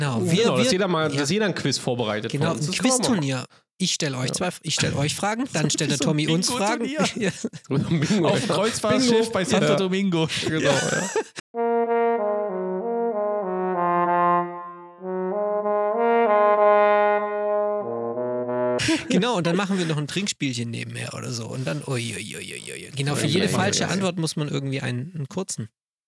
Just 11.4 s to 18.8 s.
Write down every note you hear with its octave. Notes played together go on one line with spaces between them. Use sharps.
A#3
A#3
G#3
F#3
A#3
G#3
F#3
F3
F3
F#3
G#3
G#3
A#3
G#3
G#3
G#3
A#2
B2
B2